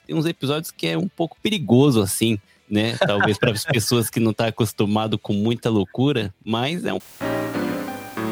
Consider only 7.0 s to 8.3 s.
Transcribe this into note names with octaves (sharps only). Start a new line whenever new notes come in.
A#1 C#4 D#4 G4
G#2 F3 B3 D4
C4
G5
A2 F#3